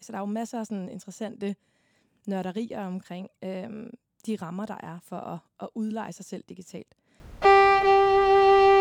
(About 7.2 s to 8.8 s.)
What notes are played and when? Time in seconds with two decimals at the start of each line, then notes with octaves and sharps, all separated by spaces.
7.43 G4
7.85 G4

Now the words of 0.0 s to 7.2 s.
Så der er jo masser af sådan interessante nørderier omkring øh, de rammer, der er for at, at udleje sig selv digitalt.